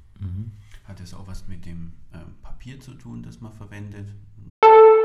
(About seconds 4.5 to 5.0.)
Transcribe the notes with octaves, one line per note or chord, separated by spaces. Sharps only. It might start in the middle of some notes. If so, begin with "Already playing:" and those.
A4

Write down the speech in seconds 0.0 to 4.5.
Mhm. Hat es auch was mit dem äh, Papier zu tun, das man verwendet?